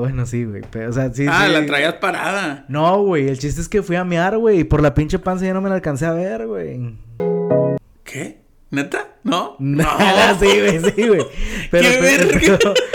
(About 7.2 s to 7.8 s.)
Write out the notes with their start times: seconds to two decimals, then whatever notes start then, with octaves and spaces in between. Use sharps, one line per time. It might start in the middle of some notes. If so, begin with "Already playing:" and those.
Already playing: F3 G#4 B4
7.50 C#3 B4 D#5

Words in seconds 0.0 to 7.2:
Bueno, sí, güey. Pero, o sea, sí, ah, sí. la traías parada. No, güey. El chiste es que fui a mear, güey. Y por la pinche panza ya no me la alcancé a ver, güey.